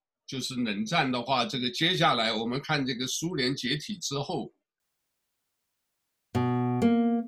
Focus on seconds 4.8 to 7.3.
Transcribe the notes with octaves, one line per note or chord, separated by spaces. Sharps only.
B2
A#3